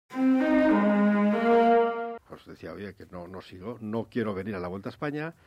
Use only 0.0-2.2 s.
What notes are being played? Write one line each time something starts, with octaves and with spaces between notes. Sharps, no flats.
C4
D#4
G#3
A#3